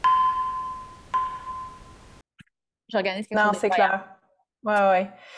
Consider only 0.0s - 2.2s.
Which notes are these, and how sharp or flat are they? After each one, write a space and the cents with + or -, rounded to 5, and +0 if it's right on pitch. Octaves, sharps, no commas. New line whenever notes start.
C6 -30
C6 -25